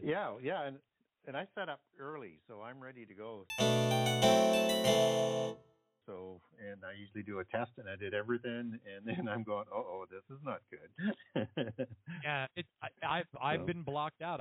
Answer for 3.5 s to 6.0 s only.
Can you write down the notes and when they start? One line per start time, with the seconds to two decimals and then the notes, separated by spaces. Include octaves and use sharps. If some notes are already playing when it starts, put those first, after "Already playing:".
Already playing: A5
3.59 B2 A3 D4
3.91 G5
4.06 F#5
4.22 F#3 A3 C4 E4 G5
4.53 A5
4.69 B5
4.84 C3 E3 A3 C6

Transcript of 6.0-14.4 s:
So, and I usually do a test, and I did everything, and then I'm going, oh, oh, this is not good. yeah, it, I, I've I've so. been blocked out.